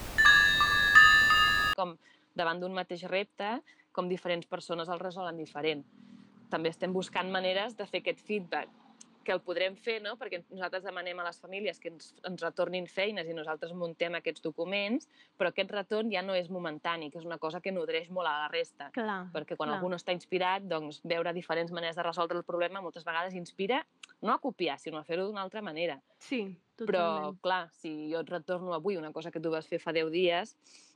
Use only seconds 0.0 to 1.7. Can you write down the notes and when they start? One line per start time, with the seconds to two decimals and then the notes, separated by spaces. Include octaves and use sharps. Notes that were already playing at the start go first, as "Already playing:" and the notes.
0.18 A6
0.25 D6 G#6
0.60 D6
0.95 D#6 A6
1.30 D#6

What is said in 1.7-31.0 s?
com davant d'un mateix repte, com diferents persones el resolen diferent. També estem buscant maneres de fer aquest feedback, que el podrem fer, no? perquè nosaltres demanem a les famílies que ens, ens retornin feines i nosaltres muntem aquests documents, però aquest retorn ja no és momentani, que és una cosa que nodreix molt a la resta. Clar, Perquè quan clar. algú no està inspirat, doncs veure diferents maneres de resoldre el problema moltes vegades inspira no a copiar, sinó a fer-ho d'una altra manera. Sí, Però, totalment. clar, si jo et retorno avui una cosa que tu vas fer fa 10 dies,